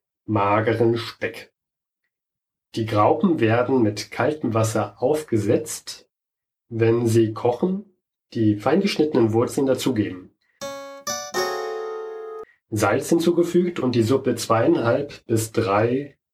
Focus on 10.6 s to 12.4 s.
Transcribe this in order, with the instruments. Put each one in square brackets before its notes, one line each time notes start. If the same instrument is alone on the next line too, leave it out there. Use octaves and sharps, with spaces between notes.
[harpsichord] C#4
D5 F#5
[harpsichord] C4 F#4 C#5 [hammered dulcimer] G#4 A4 F5